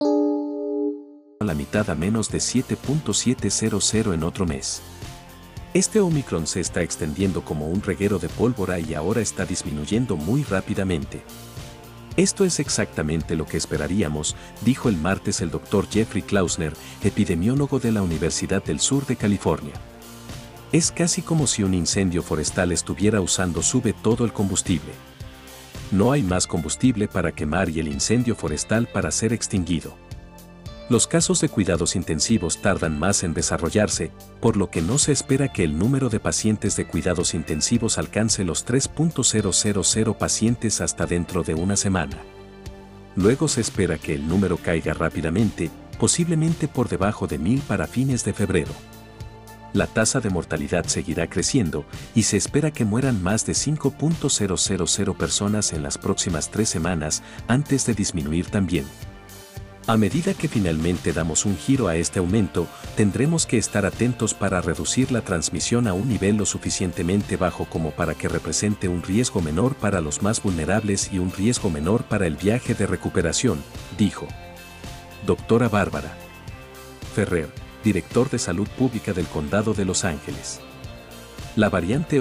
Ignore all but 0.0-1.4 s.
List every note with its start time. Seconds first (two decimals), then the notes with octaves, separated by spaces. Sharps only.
0.01 D4 G#4